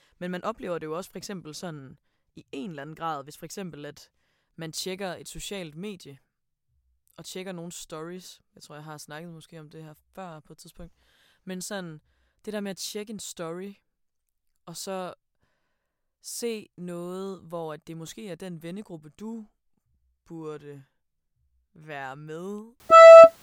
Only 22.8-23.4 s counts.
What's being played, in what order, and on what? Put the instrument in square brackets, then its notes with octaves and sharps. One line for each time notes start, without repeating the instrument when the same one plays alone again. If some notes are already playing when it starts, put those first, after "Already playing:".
[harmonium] E5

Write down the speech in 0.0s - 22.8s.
Men man oplever det jo også for eksempel sådan, i en eller anden grad, hvis for eksempel, at man tjekker et socialt medie, og tjekker nogle stories, jeg tror, jeg har snakket måske om det her før på et tidspunkt, men sådan, det der med at tjekke en story, og så se noget, hvor at det måske er den vennegruppe, du burde være med.